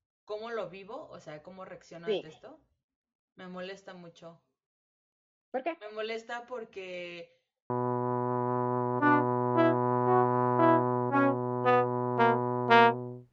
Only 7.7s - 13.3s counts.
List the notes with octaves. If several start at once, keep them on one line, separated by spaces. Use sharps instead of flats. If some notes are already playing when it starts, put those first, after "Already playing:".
Already playing: B2
B2 D4
E4
F#4
E4
B2 C#4
B3
A#3
A#3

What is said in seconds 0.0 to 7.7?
¿Cómo lo vivo? O sea, ¿cómo reacciono ante esto? Me molesta mucho. ¿Por qué? Me molesta porque,